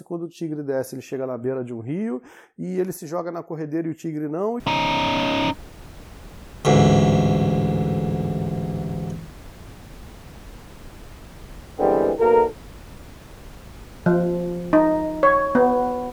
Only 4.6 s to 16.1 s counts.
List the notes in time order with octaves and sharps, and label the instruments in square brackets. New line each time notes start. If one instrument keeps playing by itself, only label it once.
[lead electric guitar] C#4 D#4
[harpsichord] A1 D2 G#2
[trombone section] D3 E3 G3 G#3 B3 C4
B1 B2 A#3 A4 A#4
[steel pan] F3
D#4
C#5
B3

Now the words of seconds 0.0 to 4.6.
E quando o tigre desce, ele chega na beira de um rio e ele se joga na corredeira e o tigre não.